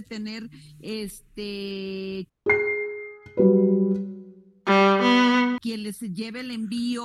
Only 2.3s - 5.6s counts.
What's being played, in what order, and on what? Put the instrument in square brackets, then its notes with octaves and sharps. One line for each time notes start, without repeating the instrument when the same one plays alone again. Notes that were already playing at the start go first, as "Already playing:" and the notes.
[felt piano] G#4 C7
F#3 G3 B4
[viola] G3
B3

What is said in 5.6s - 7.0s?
quien les lleve el envío